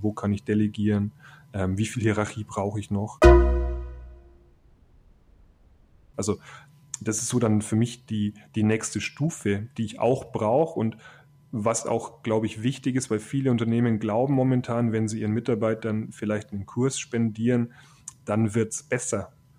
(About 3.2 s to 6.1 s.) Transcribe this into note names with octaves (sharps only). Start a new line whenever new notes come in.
B1 F4 B4 D#5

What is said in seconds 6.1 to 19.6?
Also das ist so dann für mich die, die nächste Stufe, die ich auch brauche und was auch, glaube ich, wichtig ist, weil viele Unternehmen glauben momentan, wenn sie ihren Mitarbeitern vielleicht einen Kurs spendieren, dann wird's besser.